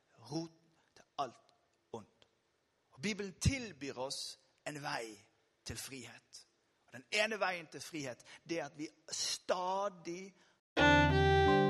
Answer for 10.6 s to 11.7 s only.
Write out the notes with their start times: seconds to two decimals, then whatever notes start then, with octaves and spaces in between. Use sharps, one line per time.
10.77 E2 D3 C4 D4 E4
11.12 G4
11.46 D3 G3 D4 C5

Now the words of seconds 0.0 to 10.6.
er roten til alt ondt. Og Bibelen tilbyr oss en vei til frihet. Og Den ene veien til frihet det er at vi stadig